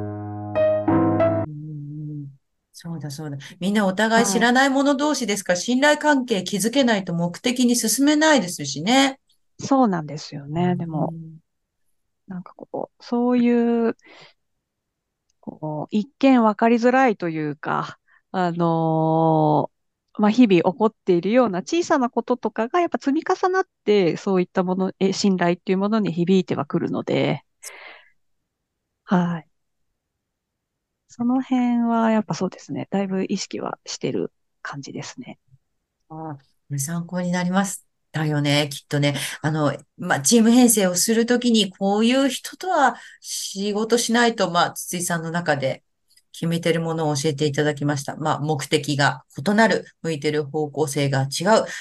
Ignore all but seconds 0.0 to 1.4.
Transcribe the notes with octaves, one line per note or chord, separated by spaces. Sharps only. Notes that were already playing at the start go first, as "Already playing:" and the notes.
Already playing: G#2 G#3
D#5
G#2 E3 C4
E5